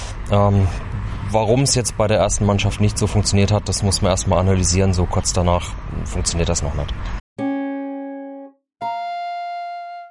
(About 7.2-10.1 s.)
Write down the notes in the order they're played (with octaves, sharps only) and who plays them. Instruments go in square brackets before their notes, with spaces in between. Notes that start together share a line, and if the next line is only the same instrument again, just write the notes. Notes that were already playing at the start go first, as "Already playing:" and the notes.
[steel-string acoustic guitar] C#4 G4
[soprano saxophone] F5 [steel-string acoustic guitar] A#5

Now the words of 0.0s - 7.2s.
Ähm, Warum es jetzt bei der ersten Mannschaft nicht so funktioniert hat, das muss man erstmal analysieren. So kurz danach funktioniert das noch nicht.